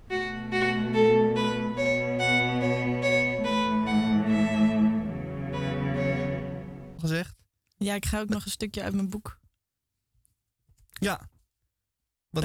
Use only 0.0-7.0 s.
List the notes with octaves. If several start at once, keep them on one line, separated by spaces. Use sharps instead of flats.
B2 A3 F#4
F#4
A4
B4
B2 B3 C#5
F#5
C#5
C#5
A2 E3 A3 B4
F#5
E5
E2 C#3 F#3 B3
B4
C#5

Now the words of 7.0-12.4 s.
gezegd. Ja, ik ga ook nog een stukje uit mijn boek. Ja, wat